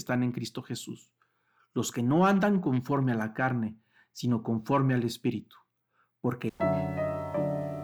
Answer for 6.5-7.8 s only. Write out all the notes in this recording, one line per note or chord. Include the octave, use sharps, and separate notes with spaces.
F#2 D3 E5
D#5
F#2 D3 D5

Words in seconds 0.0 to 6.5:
están en Cristo Jesús, los que no andan conforme a la carne, sino conforme al Espíritu porque